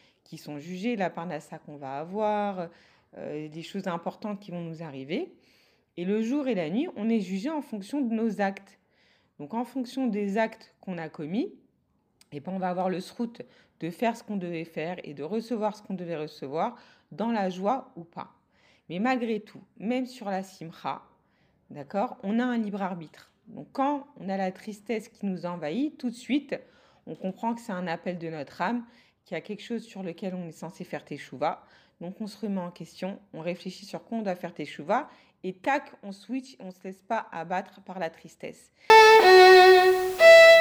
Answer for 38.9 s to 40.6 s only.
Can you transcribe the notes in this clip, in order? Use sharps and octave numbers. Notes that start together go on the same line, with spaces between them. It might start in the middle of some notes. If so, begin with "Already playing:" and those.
Already playing: A4
F#4
E5